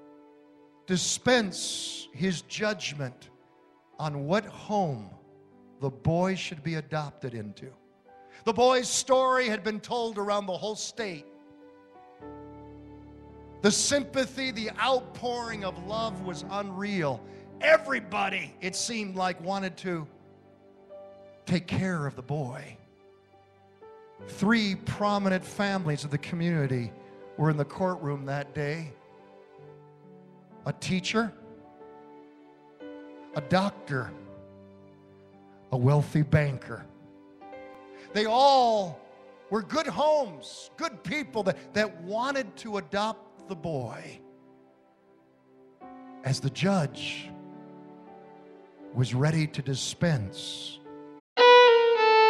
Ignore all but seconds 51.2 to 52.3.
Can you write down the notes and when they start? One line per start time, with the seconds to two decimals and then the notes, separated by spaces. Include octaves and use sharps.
51.38 B4
51.67 A#4
51.97 A4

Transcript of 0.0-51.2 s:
dispense his judgment on what home the boy should be adopted into. The boy's story had been told around the whole state. The sympathy, the outpouring of love was unreal. Everybody, it seemed like, wanted to take care of the boy. Three prominent families of the community were in the courtroom that day a teacher, a doctor, a wealthy banker. They all were good homes, good people that, that wanted to adopt the boy. As the judge was ready to dispense